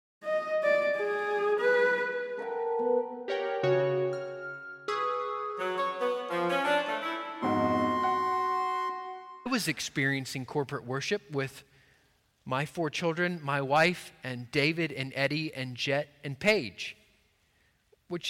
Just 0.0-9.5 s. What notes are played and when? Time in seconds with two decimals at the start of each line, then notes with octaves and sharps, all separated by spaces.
0.24 D#5
0.64 D5
0.97 G#4
1.60 B4
2.38 A4 A#4 F#5 G5
2.79 B3
3.28 G4 A#4 C#5 F#5 G5
3.63 C#3 F#4 C#5
4.13 F6
4.88 G#4 B4 C#6 D#6 E6
5.59 F#3
5.78 C#5
6.01 B3
6.30 F3
6.50 C#4
6.65 D4
6.89 A3
7.03 E4
7.42 B1 F2 G#2 F#4 C6
8.03 F#5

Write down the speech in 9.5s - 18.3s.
was experiencing corporate worship with my four children, my wife, and David, and Eddie, and Jet, and Paige, which